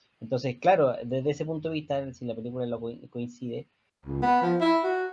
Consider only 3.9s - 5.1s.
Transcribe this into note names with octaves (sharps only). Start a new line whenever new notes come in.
C#2
B3
F3
E4
F#4